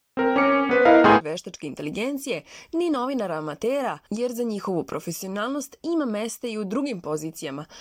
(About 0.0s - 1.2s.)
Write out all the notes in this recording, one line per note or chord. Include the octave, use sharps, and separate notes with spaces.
C4 A#4
C#4 D6 C#7
B3 B4 C5
E4 A#4 D#5 F5
A2 B3 G#4 G#5 C6 G6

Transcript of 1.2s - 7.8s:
veštačke inteligencije ni novinara amatera, jer za njihovu profesionalnost ima mesta i u drugim pozicijama,